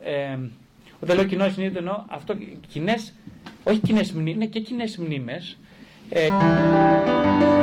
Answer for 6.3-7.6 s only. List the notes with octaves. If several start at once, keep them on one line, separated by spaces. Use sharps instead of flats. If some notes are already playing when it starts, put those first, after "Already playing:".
Already playing: G3
E3
D4
G4
D4
B3
G2
D4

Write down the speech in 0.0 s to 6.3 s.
Ε, όταν λέω κοινός συνείδητο εννοώ αυτό, κοινές, όχι κοινές μνήμες, είναι και κοινές μνήμες ε,